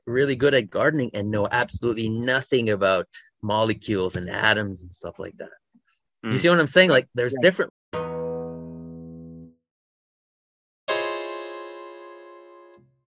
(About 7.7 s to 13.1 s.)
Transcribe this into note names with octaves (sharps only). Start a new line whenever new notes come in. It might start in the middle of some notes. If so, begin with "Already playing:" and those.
E2 B3 D#4
E4 F4 G#4 C5 C#5 D#5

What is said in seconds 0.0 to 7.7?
really good at gardening and know absolutely nothing about molecules and atoms and stuff like that. Mm. You see what I'm saying? Like there's yeah. different